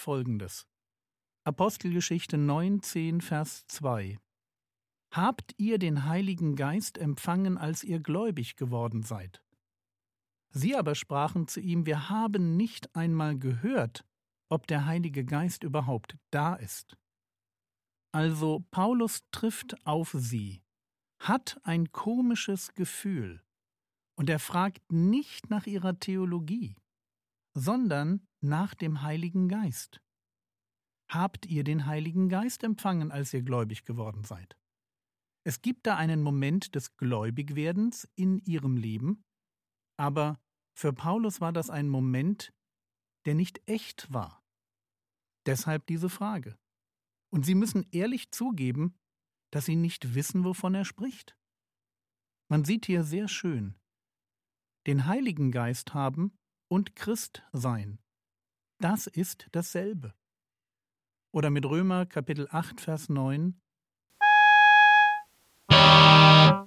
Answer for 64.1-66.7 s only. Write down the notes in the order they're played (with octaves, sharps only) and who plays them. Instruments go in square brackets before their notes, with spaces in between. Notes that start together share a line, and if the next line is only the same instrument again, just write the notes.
[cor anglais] G#5
[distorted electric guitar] D#3 C#5 [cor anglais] G3